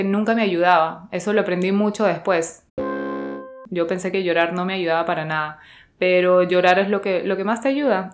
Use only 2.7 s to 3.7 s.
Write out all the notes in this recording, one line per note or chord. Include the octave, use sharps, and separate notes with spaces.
C#2 C5